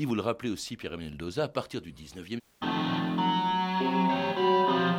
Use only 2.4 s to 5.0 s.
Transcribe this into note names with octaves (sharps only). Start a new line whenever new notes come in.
F1 D#3 A3
F#3
C3
G4 C#5
F#3 G3
B1 C3 F3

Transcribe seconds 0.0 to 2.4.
vous le rappelez aussi, Pierre-Emmanuel Doza, à partir du 19e